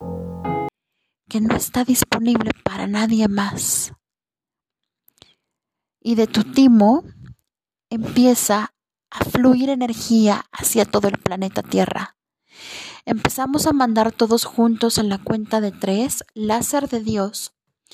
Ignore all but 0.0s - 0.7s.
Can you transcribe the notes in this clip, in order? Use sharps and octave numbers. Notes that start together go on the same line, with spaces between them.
F1
C#3 E3 G#4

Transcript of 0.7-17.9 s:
Que no está disponible para nadie más. Y de tu timo empieza a fluir energía hacia todo el planeta Tierra. Empezamos a mandar todos juntos en la cuenta de tres, láser de Dios